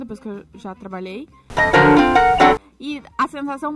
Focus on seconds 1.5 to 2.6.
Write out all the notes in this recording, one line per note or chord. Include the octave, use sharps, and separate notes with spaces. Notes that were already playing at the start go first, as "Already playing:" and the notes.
F2 D#5
D3 F3 F#3 A#4 C5 C#5
C4 F4
A#4 F#5
E2 F#3 C4 D4 A4 F#5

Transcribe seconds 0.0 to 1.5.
depois que eu já trabalhei.